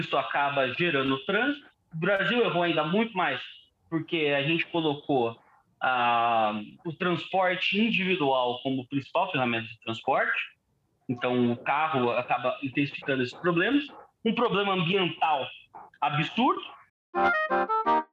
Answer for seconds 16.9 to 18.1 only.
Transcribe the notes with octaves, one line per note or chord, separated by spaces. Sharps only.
G3 C4 F4
F5
D#5
G3 C4 F4 C5
A4
A#3 D#4 G4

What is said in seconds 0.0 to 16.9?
isso acaba gerando trânsito. O Brasil errou ainda muito mais, porque a gente colocou ah, o transporte individual como principal ferramenta de transporte, então o carro acaba intensificando esses problemas. Um problema ambiental absurdo,